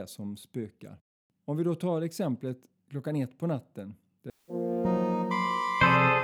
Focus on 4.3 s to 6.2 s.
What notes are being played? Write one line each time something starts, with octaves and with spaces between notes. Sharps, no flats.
F3 A#3
F#3 D#4
B5 C6 D6
C3 F3 G#4 A4 C5 D5